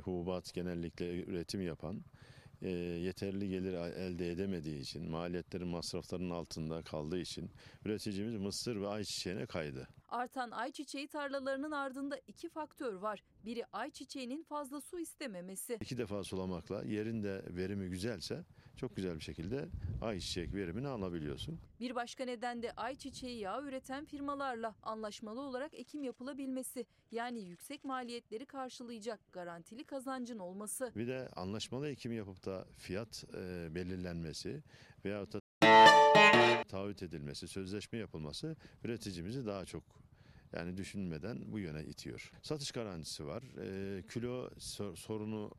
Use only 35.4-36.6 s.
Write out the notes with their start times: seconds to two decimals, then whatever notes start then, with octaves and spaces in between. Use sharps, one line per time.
35.62 A2
35.86 D5
36.15 G#3
36.33 A#2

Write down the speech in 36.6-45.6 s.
taahhüt edilmesi, sözleşme yapılması üreticimizi daha çok yani düşünmeden bu yöne itiyor. Satış garantisi var. E, kilo sorunu